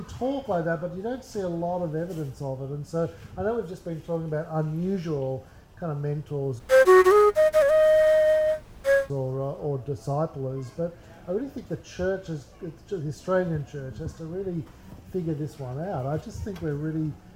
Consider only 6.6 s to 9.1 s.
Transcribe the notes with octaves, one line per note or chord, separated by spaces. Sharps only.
C5
F#4
F#4
G#4
D#5
D#5
C#5
D#5
C#5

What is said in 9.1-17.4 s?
or, uh, or disciplers, but I really think the church, is, the Australian church, has to really figure this one out. I just think we're really